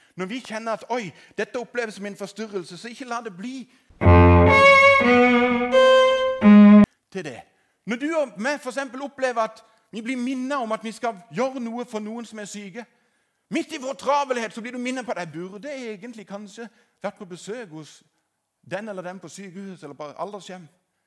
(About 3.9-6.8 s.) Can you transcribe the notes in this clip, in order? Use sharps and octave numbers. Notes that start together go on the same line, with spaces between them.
F2
C#5
B3
C5
G#3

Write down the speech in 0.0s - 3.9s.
Når vi kjenner at oi, dette oppleves som en forstyrrelse, så ikke la det bli